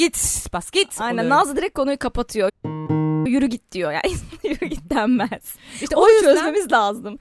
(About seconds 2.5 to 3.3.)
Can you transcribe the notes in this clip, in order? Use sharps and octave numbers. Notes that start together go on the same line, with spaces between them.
D#3
D#3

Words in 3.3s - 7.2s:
Yürü git diyor. Yani yürü git denmez. İşte O onu yüzden- çözmemiz lazım.